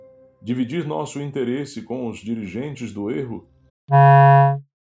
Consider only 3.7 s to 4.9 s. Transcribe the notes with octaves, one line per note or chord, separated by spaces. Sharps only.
C#3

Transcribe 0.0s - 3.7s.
Dividir nosso interesse com os dirigentes do erro